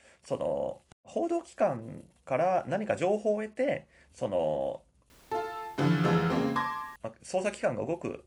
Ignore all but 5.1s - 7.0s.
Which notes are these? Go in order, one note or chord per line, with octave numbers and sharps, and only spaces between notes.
F4 A4
G2 D3 E3 F3
F1 E3 F3 G#3 F5 E6
C#3 G#3 A#3 C4
A5 C6 D6 G#6 A#6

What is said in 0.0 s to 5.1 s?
その報道機関から何か情報を得て、その、